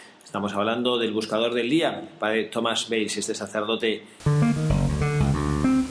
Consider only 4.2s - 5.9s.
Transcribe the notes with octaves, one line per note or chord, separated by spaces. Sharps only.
D3
A#3
D#3
F#1
D2
D3
C#2
D2
C4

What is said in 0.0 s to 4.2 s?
Estamos hablando del buscador del día, padre Thomas Bales, este sacerdote